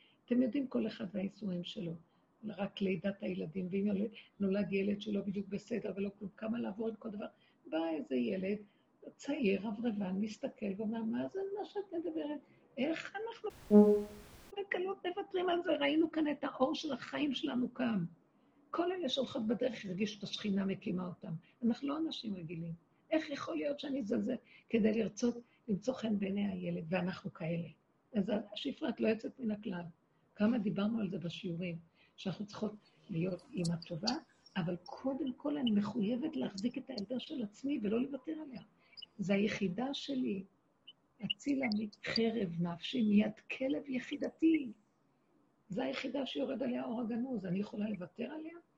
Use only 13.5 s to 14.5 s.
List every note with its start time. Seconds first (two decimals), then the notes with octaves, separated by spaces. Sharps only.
13.71 G#3